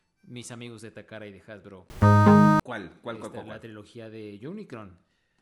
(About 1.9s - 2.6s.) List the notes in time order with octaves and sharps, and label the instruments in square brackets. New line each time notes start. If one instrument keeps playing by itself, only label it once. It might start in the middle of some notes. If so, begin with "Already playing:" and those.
[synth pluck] G#2 [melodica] D#4
[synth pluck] D#3 G#3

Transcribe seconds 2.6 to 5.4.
¿Cuál? ¿Cuál, cuál, Esta, cuál, La cuál? trilogía de Unicron.